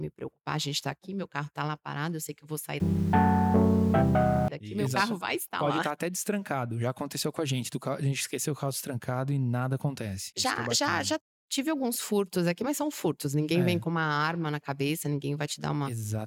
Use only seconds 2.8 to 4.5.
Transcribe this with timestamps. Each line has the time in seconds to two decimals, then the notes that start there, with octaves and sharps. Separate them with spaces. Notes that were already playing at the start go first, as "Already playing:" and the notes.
Already playing: F#2 E3 G3
3.13 F#2 F#3 A3 F#5 A5
3.54 F#2 F#3 A3
3.94 E2 C3 E3 G3 E5 G5
4.15 D#5 F#5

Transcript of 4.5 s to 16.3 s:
daqui, meu Exato. carro vai estar Pode lá. estar até destrancado. Já aconteceu com a gente. do carro- a gente esqueceu o carro destrancado e nada acontece. Já, é já, já tive alguns furtos aqui, mas são furtos. Ninguém É. vem com uma arma na cabeça, ninguém vai te dar uma Exatamente.